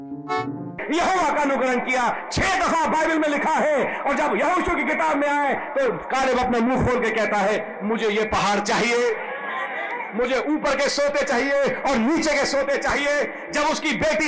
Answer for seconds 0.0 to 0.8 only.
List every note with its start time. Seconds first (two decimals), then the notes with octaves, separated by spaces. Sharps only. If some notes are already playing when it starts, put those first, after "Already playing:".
Already playing: C#3
0.11 D3
0.29 C#3 F#4 A4
0.38 B2
0.47 D3
0.57 F3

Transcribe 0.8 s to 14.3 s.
यहोवा का अनुकरण किया। छह दफ़ा बाइबल में लिखा है। और जब यहोशू की किताब में आए तो कालेब अपने मुँह खोल के कहता है, मुझे ये पहाड़ चाहिए। मुझे ऊपर के सोते चाहिए और नीचे के सोते चाहिए। जब उसकी बेटी